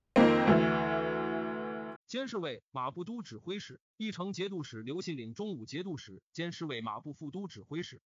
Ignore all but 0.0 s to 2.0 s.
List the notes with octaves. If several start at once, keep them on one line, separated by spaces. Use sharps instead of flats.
F2 D#3 A#3 C4
D2 E3